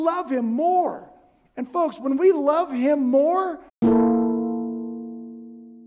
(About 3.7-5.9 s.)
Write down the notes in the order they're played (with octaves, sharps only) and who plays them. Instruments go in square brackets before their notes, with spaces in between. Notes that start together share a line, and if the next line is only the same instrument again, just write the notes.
[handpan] A#3 E4 F4 A4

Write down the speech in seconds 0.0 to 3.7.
love Him more. And folks, when we love Him more,